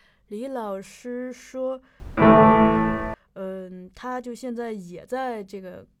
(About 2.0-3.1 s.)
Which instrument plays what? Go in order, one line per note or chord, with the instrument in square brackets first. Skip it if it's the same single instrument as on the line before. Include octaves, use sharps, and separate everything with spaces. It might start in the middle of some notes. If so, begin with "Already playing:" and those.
[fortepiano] A2 E3 A3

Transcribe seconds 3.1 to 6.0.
嗯，他就现在也在这个。